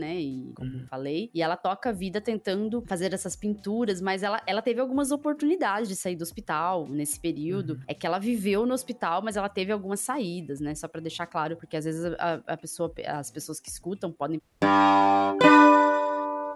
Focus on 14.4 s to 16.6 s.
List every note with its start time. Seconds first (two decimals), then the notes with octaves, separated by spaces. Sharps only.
14.62 G2
15.41 D4 B4